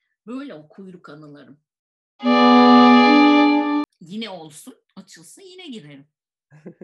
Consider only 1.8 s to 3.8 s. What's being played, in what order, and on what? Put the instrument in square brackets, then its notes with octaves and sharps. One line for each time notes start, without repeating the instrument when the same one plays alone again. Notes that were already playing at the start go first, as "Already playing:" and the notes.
[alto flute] B3 [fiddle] G#4 D5
[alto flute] D4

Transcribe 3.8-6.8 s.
Yine olsun, açılsın yine girerim.